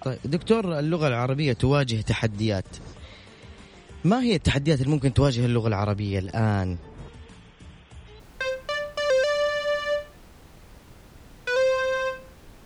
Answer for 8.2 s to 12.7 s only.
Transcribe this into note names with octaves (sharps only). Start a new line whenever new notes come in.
C5
D5
D5
C5
D5
B4
C5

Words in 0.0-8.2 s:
طيب دكتور اللغة العربية تواجه تحديات. ما هي التحديات اللي ممكن تواجه اللغة العربية الآن؟